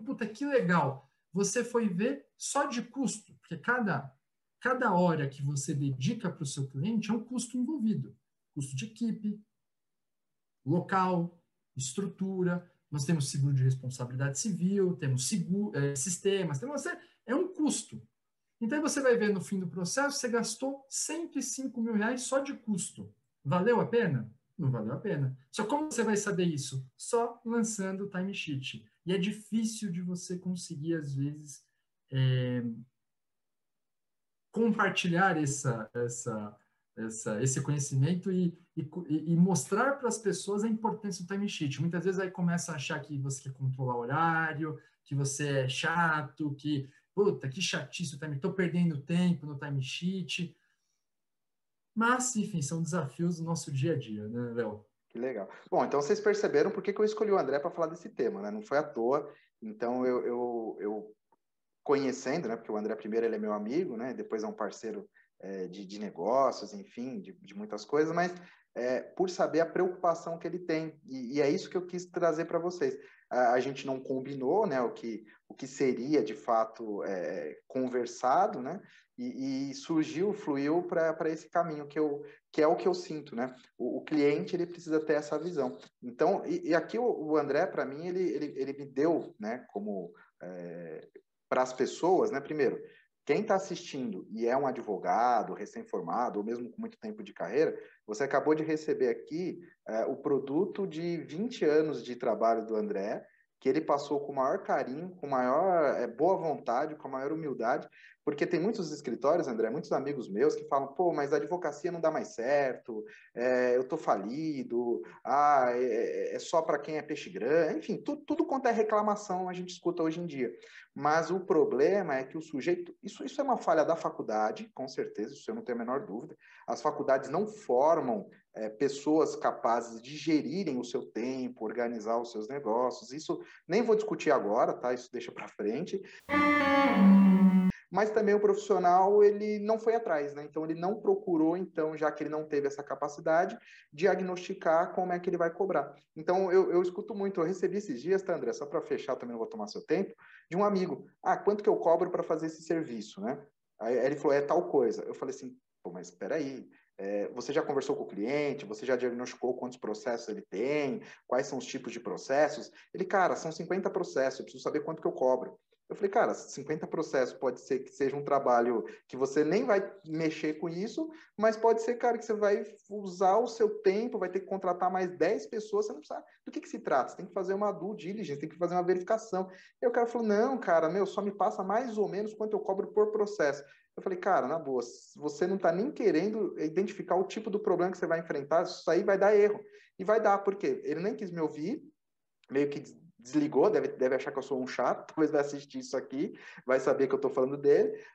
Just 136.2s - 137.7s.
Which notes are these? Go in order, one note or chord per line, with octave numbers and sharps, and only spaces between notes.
D4
C#4
G3
F#3